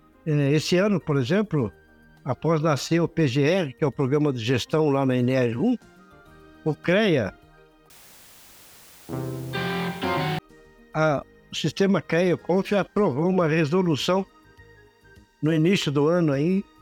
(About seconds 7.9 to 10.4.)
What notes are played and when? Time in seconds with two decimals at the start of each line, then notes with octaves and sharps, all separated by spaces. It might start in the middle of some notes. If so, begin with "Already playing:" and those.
9.09 E2 C3
9.54 F3 G4
10.03 F#3 C4 F4
10.17 D#3 F#5